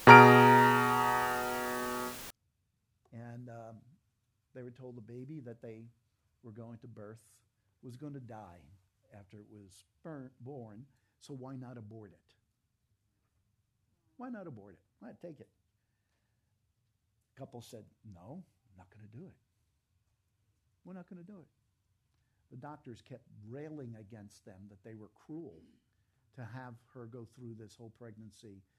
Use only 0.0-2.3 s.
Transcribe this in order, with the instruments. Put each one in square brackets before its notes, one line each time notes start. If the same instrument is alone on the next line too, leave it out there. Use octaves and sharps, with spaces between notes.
[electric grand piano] B2 G#4 A#5 F6 D7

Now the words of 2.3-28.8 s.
And um, they were told the baby that they were going to birth was going to die after it was born, so why not abort it? Why not abort it? Why take it? A couple said, No, I'm not going to do it. We're not going to do it. The doctors kept railing against them that they were cruel to have her go through this whole pregnancy